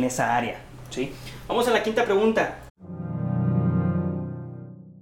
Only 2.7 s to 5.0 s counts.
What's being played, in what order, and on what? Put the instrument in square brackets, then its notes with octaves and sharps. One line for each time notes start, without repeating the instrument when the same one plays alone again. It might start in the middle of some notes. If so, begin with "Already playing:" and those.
[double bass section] F#2 B2 D#3 F3 G3